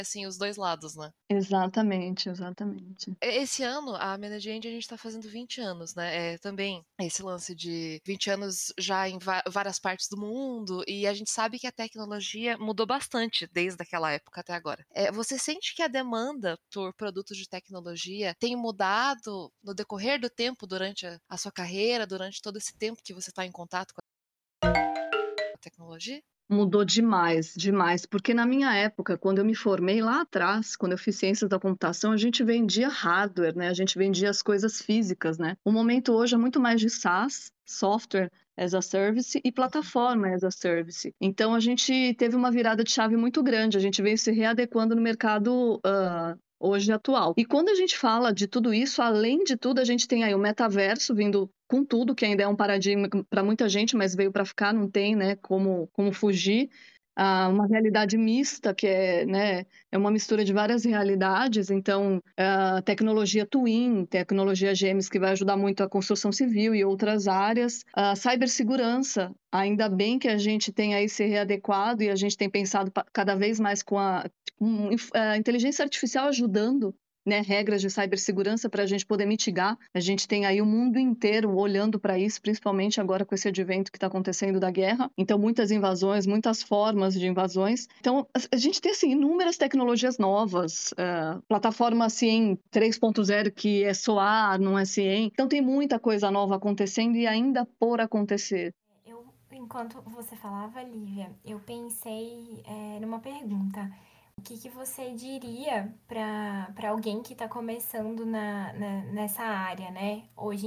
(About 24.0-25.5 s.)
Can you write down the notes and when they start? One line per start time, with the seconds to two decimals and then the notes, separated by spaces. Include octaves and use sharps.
24.63 A#1 F3 B4 D#5 E5 A#5
24.75 D#4 F5 G5
24.96 E5
25.13 G#4 A4
25.38 D#5